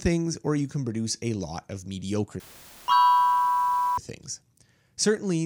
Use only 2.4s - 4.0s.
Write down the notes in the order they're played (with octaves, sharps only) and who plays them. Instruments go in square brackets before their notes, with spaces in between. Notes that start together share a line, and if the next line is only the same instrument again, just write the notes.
[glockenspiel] B5 C#6 E6 G6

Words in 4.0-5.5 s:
things. Certainly,